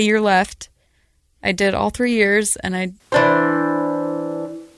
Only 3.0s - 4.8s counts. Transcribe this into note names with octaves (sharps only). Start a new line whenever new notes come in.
E3 D4 C5